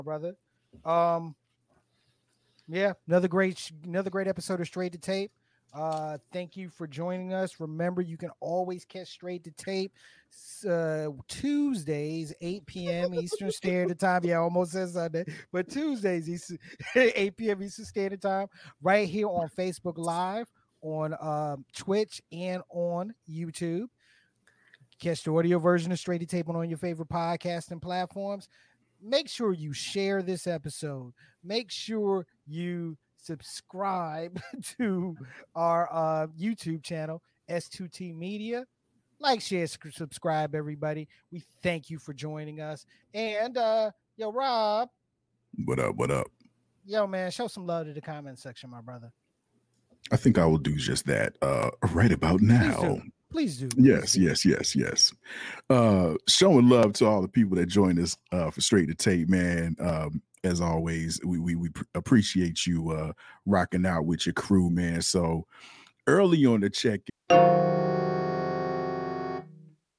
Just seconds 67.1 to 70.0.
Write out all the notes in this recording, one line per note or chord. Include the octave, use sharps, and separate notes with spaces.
F2 C3 D#3 F#3 F4 F#4 C5 F5